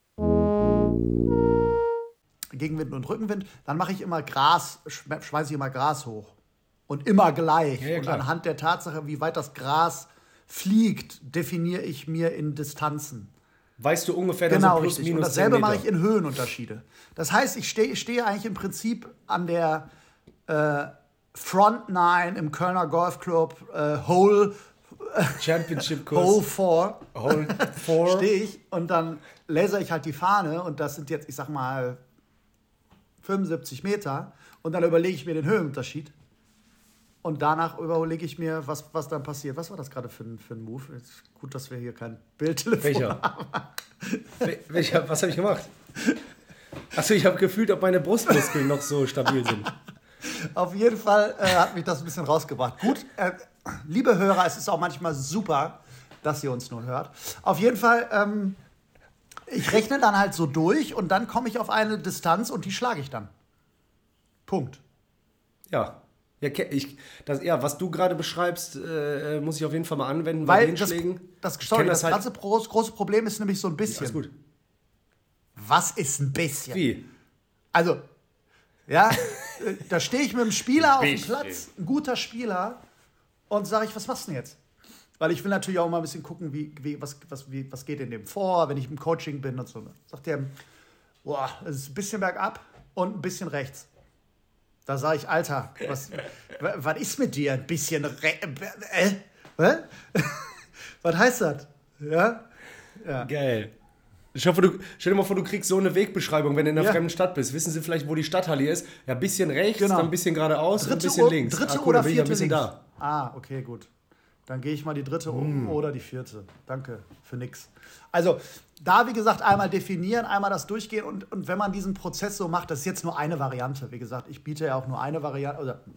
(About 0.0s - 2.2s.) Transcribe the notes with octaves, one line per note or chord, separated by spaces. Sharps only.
E2 G#3
A#1
A#4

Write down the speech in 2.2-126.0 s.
Gegenwind und Rückenwind, dann mache ich immer Gras, schmeiße ich immer Gras hoch. Und immer gleich. Ja, ja, und anhand der Tatsache, wie weit das Gras fliegt, definiere ich mir in Distanzen. Weißt du ungefähr, genau, so plus, richtig. minus Und dasselbe mache ich in Höhenunterschiede. Das heißt, ich stehe steh eigentlich im Prinzip an der äh, Front Nine im Kölner Golfclub äh, Hole Championship Kurs. Hole 4. Hole 4. stehe ich und dann laser ich halt die Fahne und das sind jetzt, ich sag mal, 75 Meter und dann überlege ich mir den Höhenunterschied und danach überlege ich mir, was, was dann passiert. Was war das gerade für, ein- für ein Move? Ist gut, dass wir hier kein Bildtelefon Welcher? haben. Wel- Welcher, was habe ich gemacht? Achso, ich habe gefühlt, ob meine Brustmuskeln noch so stabil sind. Auf jeden Fall äh, hat mich das ein bisschen rausgebracht. Gut, äh, liebe Hörer, es ist auch manchmal super, dass ihr uns nur hört. Auf jeden Fall, ähm, ich rechne dann halt so durch und dann komme ich auf eine Distanz und die schlage ich dann. Punkt. Ja. Ja, ich, das, ja, was du gerade beschreibst, äh, muss ich auf jeden Fall mal anwenden Weil das, das, sorry, kenn das, halt- ganze groß, große Problem ist nämlich so ein bisschen. Alles gut. Was ist ein bisschen? Wie? Also, ja, äh, da stehe ich mit dem Spieler auf dem. Platz, ein guter Spieler, und sage ich, was machst du denn jetzt? Weil ich will natürlich auch mal ein bisschen gucken, wie, wie, was, was, wie, was geht in dem vor, wenn ich im Coaching bin und so. Sagt der, boah, es ist ein bisschen bergab und ein bisschen rechts. Da sage ich, Alter, was, wa- was ist mit dir? Ein bisschen re äh, äh? Was heißt das? Ja? Geil. Ich hoffe, du, stell dir mal vor, du kriegst so eine Wegbeschreibung, wenn du in einer Ja. fremden Stadt bist. Wissen Sie vielleicht, wo die Stadthalle ist? Ja, ein bisschen rechts, Genau. dann ein bisschen geradeaus und ein Dritte, bisschen o- links. dritte ah, cool, oder ja vierte ein bisschen links. da. Ah, okay, gut. Dann gehe ich mal die dritte Mm. oder die vierte. Danke für nix. Also, da, wie gesagt, einmal definieren, einmal das durchgehen und, und wenn man diesen Prozess so macht, das ist jetzt nur eine Variante. Wie gesagt, ich biete ja auch nur eine Variante, oder